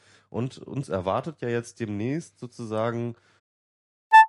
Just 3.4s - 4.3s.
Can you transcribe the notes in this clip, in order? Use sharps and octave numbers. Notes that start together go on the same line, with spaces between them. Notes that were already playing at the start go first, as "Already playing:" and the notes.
A5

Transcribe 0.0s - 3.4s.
Und uns erwartet ja jetzt demnächst sozusagen,